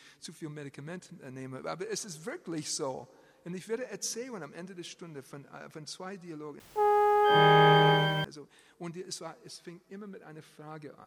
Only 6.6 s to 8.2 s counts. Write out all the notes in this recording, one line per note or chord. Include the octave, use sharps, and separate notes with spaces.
G#4
D#3 G3 G6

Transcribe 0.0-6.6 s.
zu viel Medikamente nehme, aber es ist wirklich so. Und ich werde erzählen am Ende der Stunde von, äh, von zwei Dialogen.